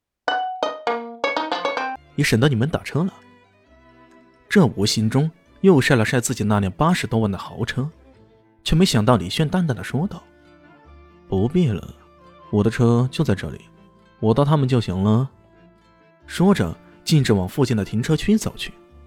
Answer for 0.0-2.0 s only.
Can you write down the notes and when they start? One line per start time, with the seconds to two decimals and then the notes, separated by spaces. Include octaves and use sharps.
0.28 F#5
0.63 D#5
0.87 A#3
1.24 C#5
1.37 D#4
1.52 F3
1.65 C#5
1.77 C4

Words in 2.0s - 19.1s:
也省得你们打车了。”这无形中。又晒了晒自己那辆八十多万的豪车，却没想到李炫淡淡的说道：“不必了，我的车就在这里，我到他们就行了。”说着，径直往附近的停车区走去。